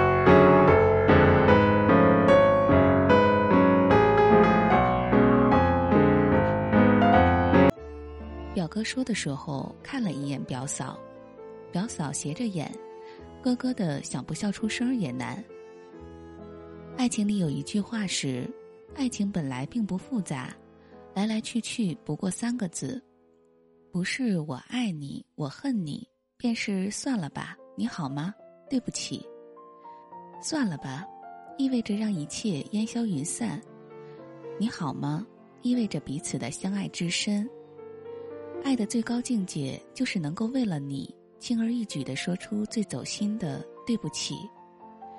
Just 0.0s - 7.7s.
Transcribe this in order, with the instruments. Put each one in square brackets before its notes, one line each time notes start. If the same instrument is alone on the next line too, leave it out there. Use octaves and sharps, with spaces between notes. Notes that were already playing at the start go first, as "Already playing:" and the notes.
Already playing: [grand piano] F#1 F#4
F#2 D3 F#3 C#4 G#4
F#1 A4
F2 D3 G#3 D4
G#2 B4
F3 A3 C#4
G#1 C#5
F#2 C#3
G#2 B4
F#3 C#4
A1 G#4
G#4
A2 F3 G#3
G#4
B1 F#5
B2 G#3 C#4
F2 G#5
D3 G#3
G#1
G#2 G#3 B3
F5
F2 F#5
C#3 F#3 C#4